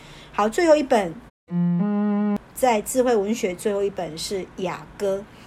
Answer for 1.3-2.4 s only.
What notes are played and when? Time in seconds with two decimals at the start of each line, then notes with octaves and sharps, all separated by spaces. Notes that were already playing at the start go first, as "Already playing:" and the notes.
1.50 F3
1.79 G#3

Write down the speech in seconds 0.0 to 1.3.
好，最后一本